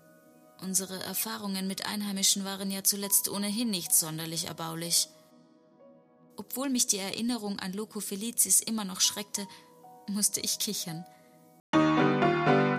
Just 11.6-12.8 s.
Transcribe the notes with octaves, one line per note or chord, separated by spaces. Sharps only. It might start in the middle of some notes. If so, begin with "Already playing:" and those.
D#2 D#4
D3 G3 B3
D#2 F4
D3 G3 B3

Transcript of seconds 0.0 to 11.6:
Unsere Erfahrungen mit Einheimischen waren ja zuletzt ohnehin nicht sonderlich erbaulich. Obwohl mich die Erinnerung an Loco Felicis immer noch schreckte, musste ich kichern.